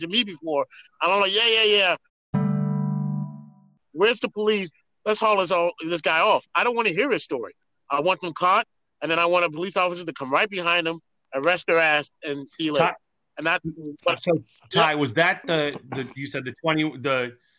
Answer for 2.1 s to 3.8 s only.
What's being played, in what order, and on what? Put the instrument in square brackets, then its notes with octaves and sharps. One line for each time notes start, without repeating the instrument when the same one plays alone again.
[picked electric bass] D3 G3 A3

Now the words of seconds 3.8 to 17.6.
Where's the police? Let's haul this all this guy off. I don't want to hear his story. I want them caught and then I want a police officer to come right behind them, arrest their ass, and see you later. And that. But, so, Ty, was that the the you said the twenty the